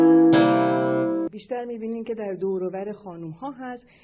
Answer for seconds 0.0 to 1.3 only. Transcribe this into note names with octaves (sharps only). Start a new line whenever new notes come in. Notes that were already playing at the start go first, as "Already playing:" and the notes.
Already playing: E3 A#3 C#4 E4
C3 G3 A#3 E4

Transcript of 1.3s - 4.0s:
بیشتر می‌بینین که در دوروبر خانوم ها هست.